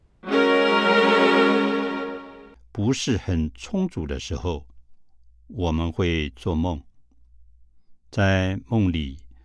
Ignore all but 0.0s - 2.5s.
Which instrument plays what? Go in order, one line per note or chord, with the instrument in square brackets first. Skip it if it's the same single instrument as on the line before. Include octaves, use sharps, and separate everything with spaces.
[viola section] F#3 G#3 C#4 A#4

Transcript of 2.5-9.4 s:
不是很充足的时候，我们会做梦。在梦里